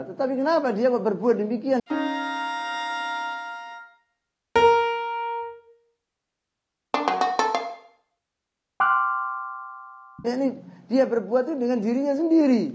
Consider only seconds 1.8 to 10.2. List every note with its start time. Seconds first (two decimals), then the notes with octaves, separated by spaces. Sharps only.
1.90 C#4 D#4 F5 A#5
4.56 A#4
6.94 D4
7.08 F#3
7.21 F#4
7.39 A4
7.55 F5
8.80 G5 C6 D6 F6 F#6